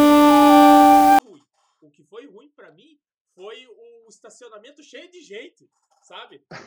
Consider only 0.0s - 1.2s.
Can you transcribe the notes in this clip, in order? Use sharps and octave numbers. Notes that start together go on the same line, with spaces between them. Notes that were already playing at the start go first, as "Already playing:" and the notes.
Already playing: D4
A5
G#5
G5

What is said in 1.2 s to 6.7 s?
ruim. O que foi ruim pra mim foi o estacionamento cheio de gente, sabe?